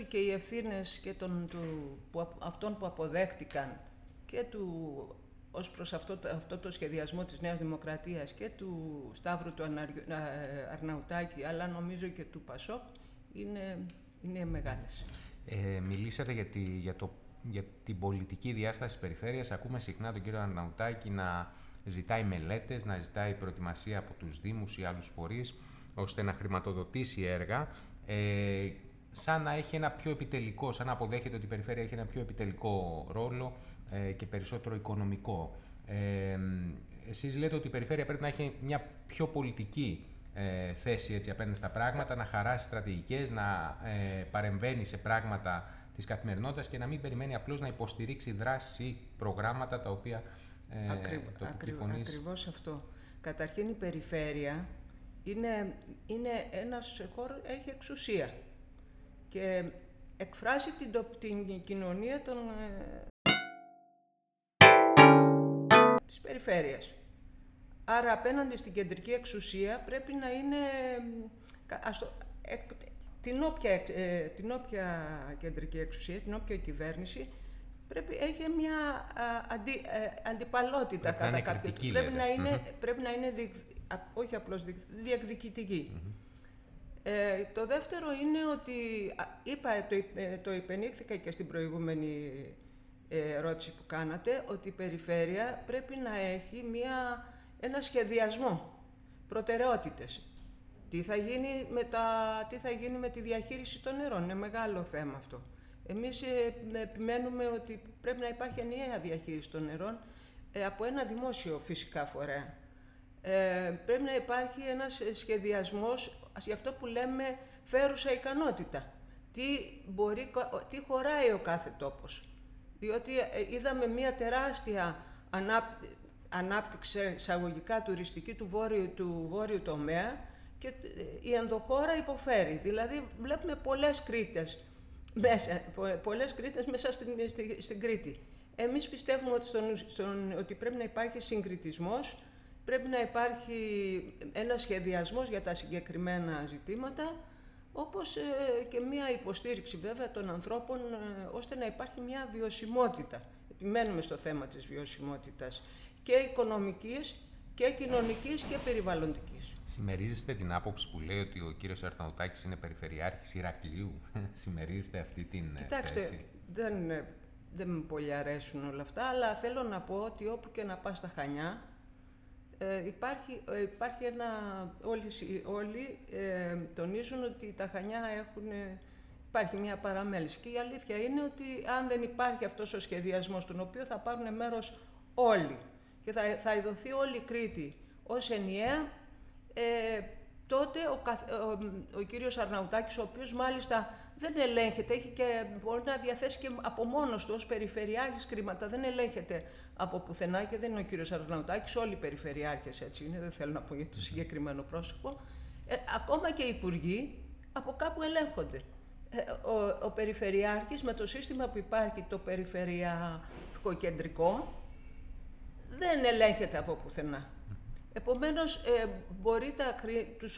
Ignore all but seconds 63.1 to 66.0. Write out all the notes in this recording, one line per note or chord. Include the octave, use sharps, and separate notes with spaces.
F5 F#5
E4 G4 A4 B4 C5 D5
D3 G3 C#4 A#4
A3 B3 B4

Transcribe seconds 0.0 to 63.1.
και οι ευθύνες και των, του, που, αυτών που αποδέχτηκαν και του ως προς αυτό, αυτό το σχεδιασμό της Νέας Δημοκρατίας και του Σταύρου του Αρναουτάκη, αλλά νομίζω και του Πασόκ, είναι, είναι μεγάλες. Ε, μιλήσατε για, τη, για, το, για την πολιτική διάσταση της περιφέρειας. Ακούμε συχνά τον κύριο Αρναουτάκη να ζητάει μελέτες, να ζητάει προετοιμασία από τους Δήμους ή άλλους φορείς, ώστε να χρηματοδοτήσει έργα. Ε, σαν να έχει ένα πιο επιτελικό, σαν να αποδέχεται ότι η περιφέρεια έχει ένα πιο επιτελικό ρόλο ε, και περισσότερο οικονομικό. Ε, εσείς λέτε ότι η περιφέρεια πρέπει να έχει μια πιο πολιτική ε, θέση έτσι απέναντι στα πράγματα, να χαράσει στρατηγικές, να ε, παρεμβαίνει σε πράγματα της καθημερινότητας και να μην περιμένει απλώς να υποστηρίξει δράση ή προγράμματα τα οποία ε, Ακριβ, το Ακριβώς αυτό. Καταρχήν η περιφέρεια είναι, είναι ένας χώρος, έχει εξουσία και εκφράσει την, την κοινωνία των, ε,